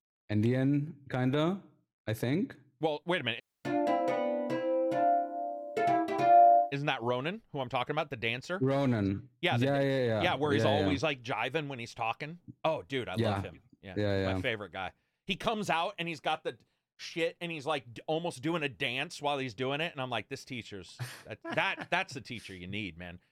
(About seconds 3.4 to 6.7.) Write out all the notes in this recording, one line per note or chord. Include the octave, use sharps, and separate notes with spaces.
D4 F4
C4 E4
B3 D4
C4 E4
D4 F4
F4 A4
E4 G4
E4 G4
D4 F4